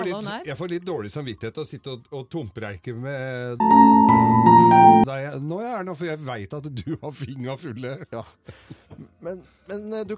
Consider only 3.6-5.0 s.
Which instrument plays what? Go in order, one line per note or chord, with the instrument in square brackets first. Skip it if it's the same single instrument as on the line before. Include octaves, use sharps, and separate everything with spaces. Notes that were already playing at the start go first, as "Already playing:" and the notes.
Already playing: [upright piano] F#3 A3 [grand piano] A5 A#5
[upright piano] C#4 [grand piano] A#5
[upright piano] A#2 [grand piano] B5
[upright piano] F3 [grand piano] A#5
[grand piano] G5
[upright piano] A3